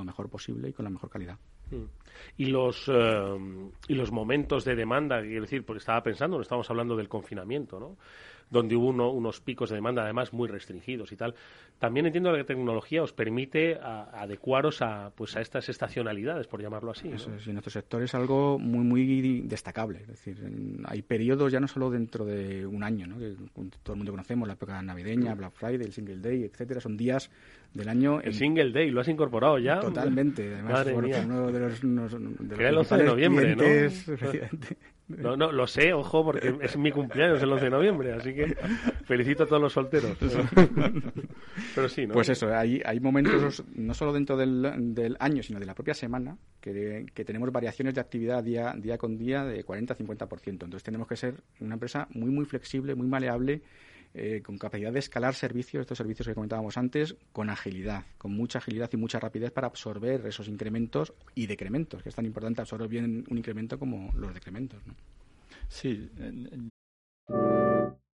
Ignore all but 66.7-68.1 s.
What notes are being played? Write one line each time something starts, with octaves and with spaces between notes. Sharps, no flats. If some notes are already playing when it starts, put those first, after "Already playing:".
C2 A2 F#4 D5